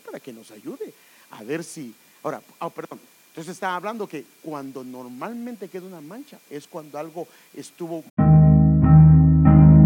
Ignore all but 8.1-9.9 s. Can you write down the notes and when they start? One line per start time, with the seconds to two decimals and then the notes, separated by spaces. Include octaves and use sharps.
8.18 D#2 D#3 G#3 C4
8.82 D#2 D#3 G#3 C4
9.45 D#2 D#3 G#3 C4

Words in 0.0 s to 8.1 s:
para que nos ayude a ver si. Ahora, oh, perdón. Entonces estaba hablando que cuando normalmente queda una mancha es cuando algo estuvo